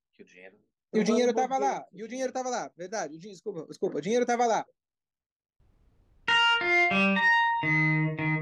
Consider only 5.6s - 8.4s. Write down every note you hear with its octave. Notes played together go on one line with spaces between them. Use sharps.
A#4
F4
G3
A#5
D#3
D#3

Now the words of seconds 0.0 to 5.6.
Que o dinheiro. E o dinheiro estava lá. E o dinheiro estava lá. Verdade. O desculpa, desculpa. O dinheiro estava lá.